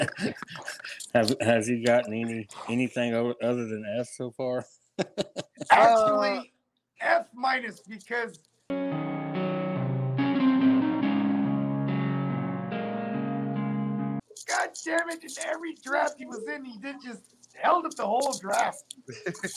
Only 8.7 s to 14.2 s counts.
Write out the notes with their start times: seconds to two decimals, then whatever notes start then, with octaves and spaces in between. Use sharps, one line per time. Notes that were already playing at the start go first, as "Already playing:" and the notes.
Already playing: F#3 C#4
8.92 D#3
9.35 F#3
9.76 C3
10.18 F#3 C#4
10.35 C#4
10.40 C4
10.61 A#2 C4
10.82 D#4
11.03 G#3 C#4
11.45 C#3
11.88 F#3
12.30 A#2
12.72 G#3 A#3
13.14 C#3
13.56 G#3
13.99 C#3